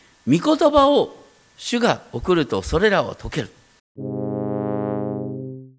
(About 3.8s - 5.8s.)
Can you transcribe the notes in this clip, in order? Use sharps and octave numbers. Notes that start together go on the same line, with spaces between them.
G#2 C3